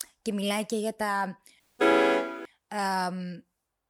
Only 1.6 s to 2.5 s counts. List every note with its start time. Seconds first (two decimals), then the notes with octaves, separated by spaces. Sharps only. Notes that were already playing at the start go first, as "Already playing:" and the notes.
1.81 G3 B3 C#4 E4 G#4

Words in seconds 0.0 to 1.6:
και μιλάει και για τα,